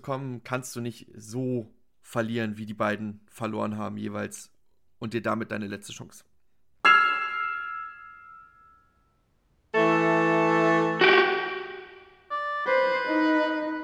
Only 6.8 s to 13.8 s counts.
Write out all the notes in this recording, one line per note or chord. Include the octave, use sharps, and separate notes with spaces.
E6 F6 G#6 C7 F7
E3 A3 A4
F#4 G4
D5
B4 C5
D#4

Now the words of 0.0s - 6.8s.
kommen, kannst du nicht so verlieren, wie die beiden verloren haben jeweils und dir damit deine letzte Chance